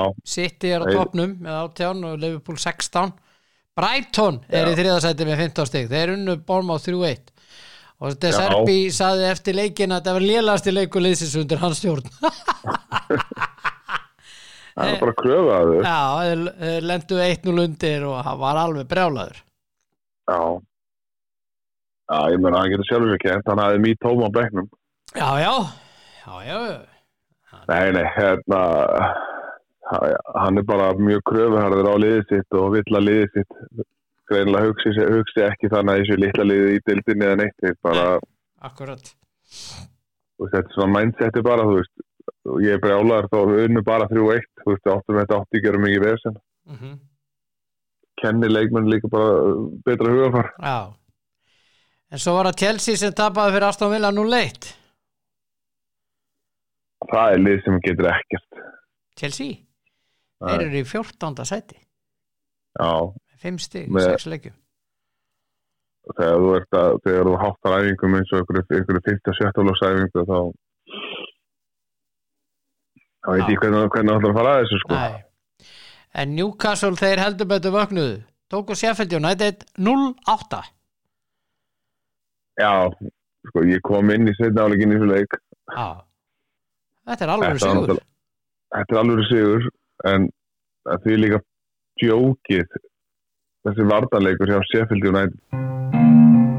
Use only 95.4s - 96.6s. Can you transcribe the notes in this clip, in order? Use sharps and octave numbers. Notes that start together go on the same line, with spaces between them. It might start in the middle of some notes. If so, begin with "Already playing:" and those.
C3
D#3 A#3
C3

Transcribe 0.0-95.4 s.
City er á topnum með 18 og Liverpool 16 Brighton er Já. í þriðasæti með 15 stig. Þeir unnu Bormá 3-1 og De Já. Serbi saði eftir leikin að það var lélasti leikur liðsins undir hans stjórn. Það er bara að kröfa að þau Já, þeir lendu 1-0 undir og hann var alveg brjálaður. Já já, ég meina, hann getur sjálfur ekki hann hafði mýt tóma á bekknum. Já, já, já, já, nei, nei, hérna ha- hann er bara mjög kröfuharður á liðið sitt og vill að liðið sitt. Greinilega hugsi, hugsi ekki þannig að þessu litla liðið í dildinni eða neitt þeir bara akkurat. Og þetta er svona mindseti bara, þú veist ég er brjálaður þá við unnum bara 3-1 þú veist, áttum þetta átti gera mikið vesen mm -hmm. kenni leikmenn líka bara betra hugafar Já En svo var það Chelsea sem tapaði fyrir Aston Villa 0-1 það er lið sem getur ekkert. Chelsea, Nei. þeir eru í 14. sæti. Já, 5 stig, Með- 6 leikjum. Þegar þú að þegar þú háttar æfingum eins og ykkur, ykkur 50-70 lóks æfingu þá þá veit ég hvernig, það ætlar að fara að þessu sko. Nei. En Newcastle þeir heldur betur vöknuðu. Tóku Sheffield United 0-8 já, sko ég kom inn í setna áleikin í þessu leik. Já. Þetta er alveg sigur. þetta er alveg sigur en því líka djókið þessi vartanleikur hjá Sheffield United.